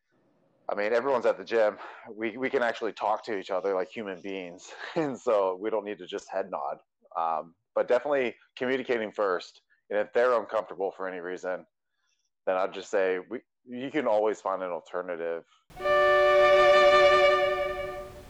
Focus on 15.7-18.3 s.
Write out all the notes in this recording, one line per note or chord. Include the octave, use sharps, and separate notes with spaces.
F#4 D5